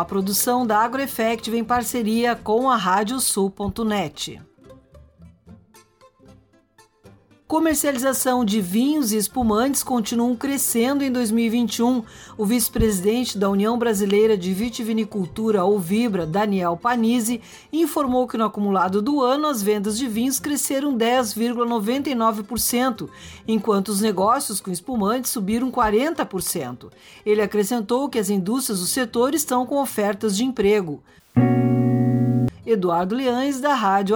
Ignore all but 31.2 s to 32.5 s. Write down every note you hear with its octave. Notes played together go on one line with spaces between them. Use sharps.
B2 A#3 C#4 F#4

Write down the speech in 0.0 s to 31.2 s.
produção da AgroEffective em parceria com a Radiosul.net. Comercialização de vinhos e espumantes continuam crescendo em 2021. O vice-presidente da União Brasileira de Vitivinicultura, ou Vibra, Daniel Panizzi, informou que no acumulado do ano as vendas de vinhos cresceram 10,99%, enquanto os negócios com espumantes subiram 40%. Ele acrescentou que as indústrias do setor estão com ofertas de emprego.